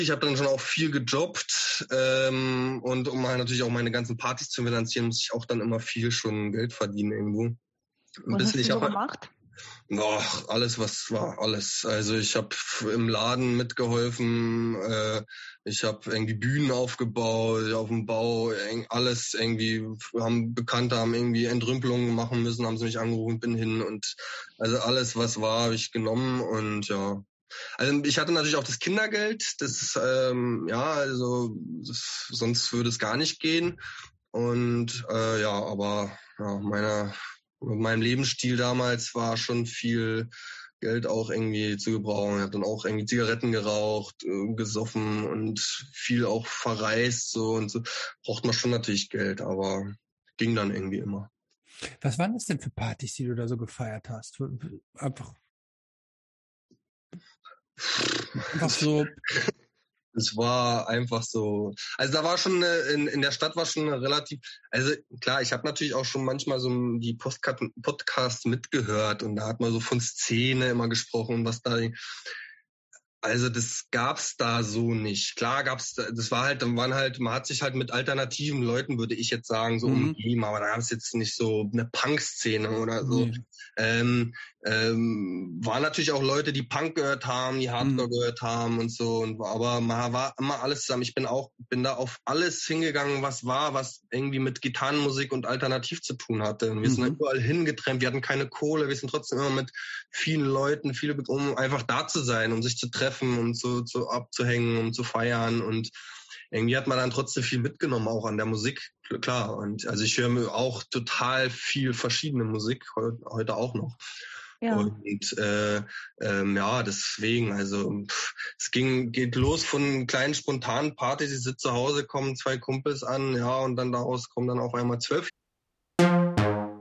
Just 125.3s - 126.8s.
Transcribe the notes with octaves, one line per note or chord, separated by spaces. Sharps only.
F3
G#2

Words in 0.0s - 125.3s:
Ich habe dann schon auch viel gejobbt ähm, und um halt natürlich auch meine ganzen Partys zu finanzieren, muss ich auch dann immer viel schon Geld verdienen irgendwo. Ein was bisschen, hast du so gemacht? Ach, alles was war, alles. Also ich habe im Laden mitgeholfen, äh, ich habe irgendwie Bühnen aufgebaut, auf dem Bau, alles irgendwie, haben Bekannte haben irgendwie Entrümpelungen machen müssen, haben sie mich angerufen, bin hin und also alles was war, habe ich genommen und ja, also ich hatte natürlich auch das Kindergeld, das ähm, ja, also das, sonst würde es gar nicht gehen. Und äh, ja, aber ja, meiner, meinem Lebensstil damals war schon viel Geld auch irgendwie zu gebrauchen. Ich habe dann auch irgendwie Zigaretten geraucht, äh, gesoffen und viel auch verreist so und so. Braucht man schon natürlich Geld, aber ging dann irgendwie immer. Was waren das denn für Partys, die du da so gefeiert hast? Einfach Einfach so. Es war einfach so. Also da war schon eine, in, in der Stadt war schon relativ. Also klar, ich habe natürlich auch schon manchmal so die Podcasts mitgehört und da hat man so von Szene immer gesprochen, was da. Also das gab's da so nicht. Klar gab's, das war halt, dann waren halt, man hat sich halt mit alternativen Leuten, würde ich jetzt sagen, so mhm. umgeben, aber da gab's jetzt nicht so eine Punk-Szene oder so. Mhm. Ähm, ähm, waren natürlich auch Leute, die Punk gehört haben, die Hardcore mhm. gehört haben und so. Und, aber man war immer alles zusammen. Ich bin auch, bin da auf alles hingegangen, was war, was irgendwie mit Gitarrenmusik und Alternativ zu tun hatte. Und wir mhm. sind überall hingetrennt. Wir hatten keine Kohle. Wir sind trotzdem immer mit vielen Leuten, viele, um einfach da zu sein, um sich zu treffen, um zu, zu abzuhängen, um zu feiern und irgendwie hat man dann trotzdem viel mitgenommen, auch an der Musik, klar. Und also ich höre mir auch total viel verschiedene Musik, heute auch noch. Ja. Und äh, ähm, ja, deswegen, also pff, es ging, geht los von kleinen spontanen Partys, ich sitze zu Hause, kommen zwei Kumpels an, ja, und dann daraus kommen dann auf einmal zwölf